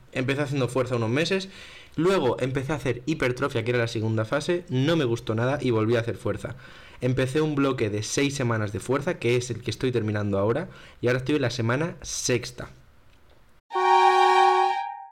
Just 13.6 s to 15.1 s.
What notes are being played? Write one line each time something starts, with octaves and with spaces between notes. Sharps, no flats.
F#4 G5 G#5 A#5